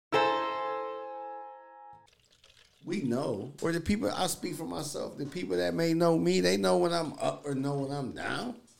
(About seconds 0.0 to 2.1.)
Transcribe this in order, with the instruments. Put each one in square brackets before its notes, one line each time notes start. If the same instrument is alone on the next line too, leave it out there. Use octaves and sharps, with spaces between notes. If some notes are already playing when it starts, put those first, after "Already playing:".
[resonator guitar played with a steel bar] E4 A4 C5 [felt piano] G#5 A#5 E6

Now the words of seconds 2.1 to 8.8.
we know, or the people I speak for myself, the people that may know me, they know when I'm up or know when I'm down.